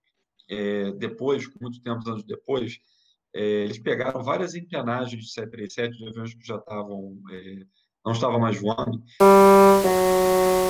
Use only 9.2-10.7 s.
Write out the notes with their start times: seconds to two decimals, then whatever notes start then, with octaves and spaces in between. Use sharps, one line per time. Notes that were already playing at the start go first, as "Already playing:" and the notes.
Already playing: G3
9.85 F#3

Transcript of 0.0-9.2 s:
é, depois, muito tempo, anos depois, eles pegaram várias empenagens de 737, de aviões que já estavam não estavam mais voando,